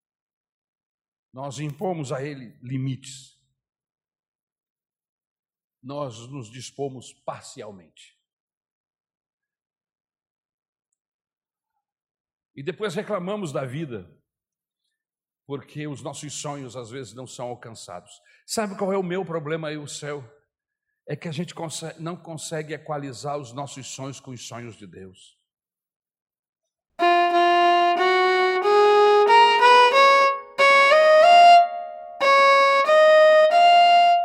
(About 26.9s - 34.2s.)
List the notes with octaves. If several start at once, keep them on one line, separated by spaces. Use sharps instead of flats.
F4
F4
F#4
G#4
A#4
B4
C#5
C#5
D#5
F5
C#5
D#5
F5